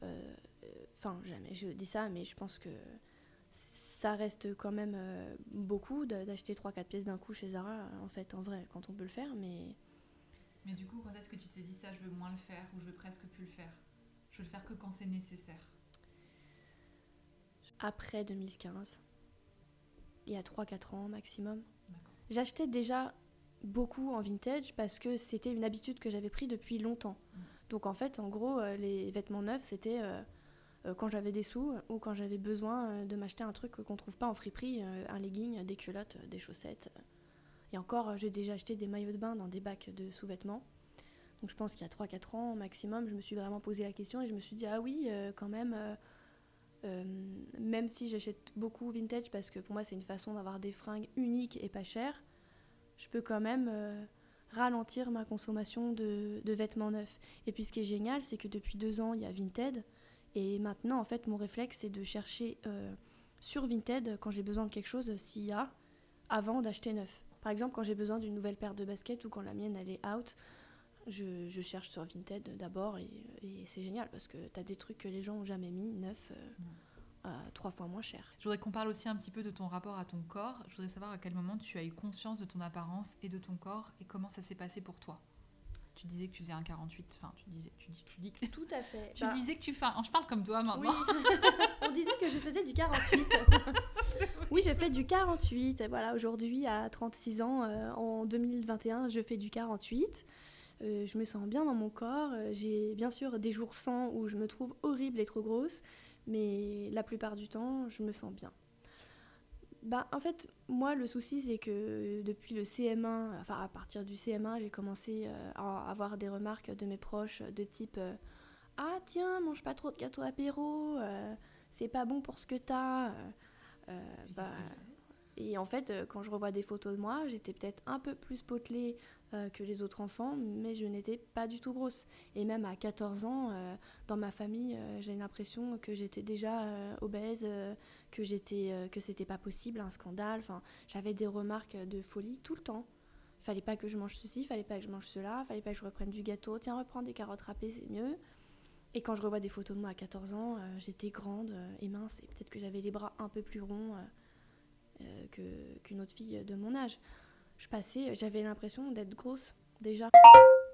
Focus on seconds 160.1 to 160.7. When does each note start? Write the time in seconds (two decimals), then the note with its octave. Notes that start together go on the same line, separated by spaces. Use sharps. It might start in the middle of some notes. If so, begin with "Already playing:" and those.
160.14 F5
160.24 A#5
160.34 C5